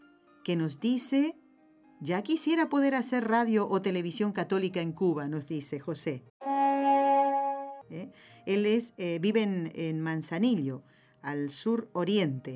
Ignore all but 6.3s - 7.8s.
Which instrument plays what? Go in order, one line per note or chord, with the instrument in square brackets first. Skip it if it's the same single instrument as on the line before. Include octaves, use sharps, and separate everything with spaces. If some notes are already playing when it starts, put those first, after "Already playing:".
[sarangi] C#4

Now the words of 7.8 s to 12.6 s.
¿eh? Él es, eh, vive en, Manzanillo, al sur oriente.